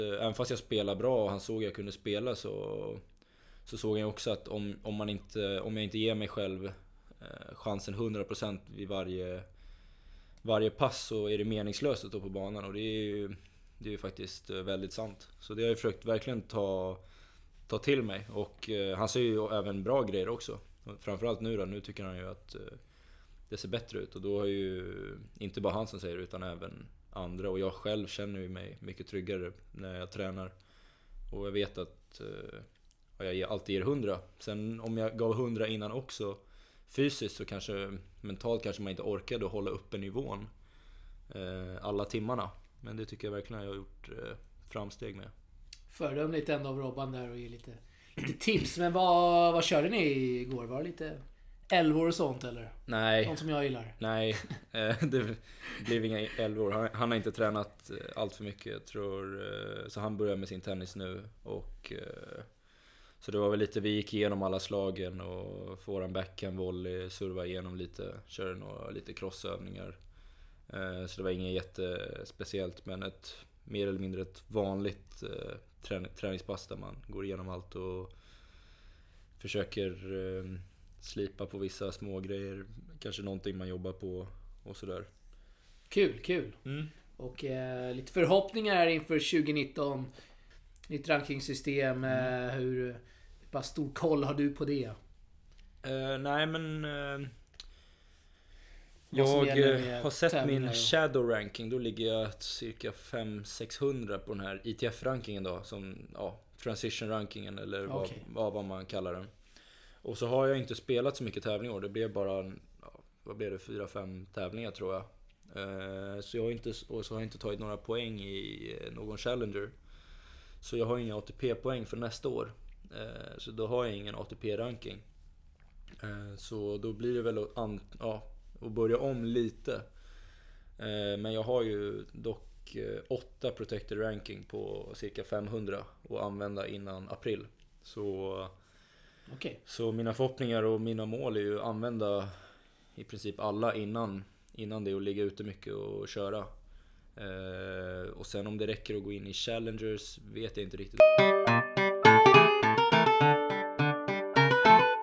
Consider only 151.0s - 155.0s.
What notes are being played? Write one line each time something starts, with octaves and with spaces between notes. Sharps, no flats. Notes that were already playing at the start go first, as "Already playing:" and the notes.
Already playing: D#5
G3
A#2
G3
A2 A4
G4
E3 A3 G#4
A2 A4
A#4
E3 A3 A#4
A4
D3
G3
D3
G3
C#3 A#4
B4
F3 A3 A4
B4